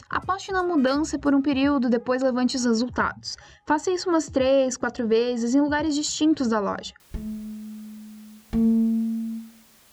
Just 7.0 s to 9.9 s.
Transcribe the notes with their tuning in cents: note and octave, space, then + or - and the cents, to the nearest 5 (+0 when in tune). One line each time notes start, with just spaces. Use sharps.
A3 -45
A3 +45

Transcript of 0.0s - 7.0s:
Aposte na mudança por um período, depois levante os resultados. Faça isso umas 3, 4 vezes em lugares distintos da loja.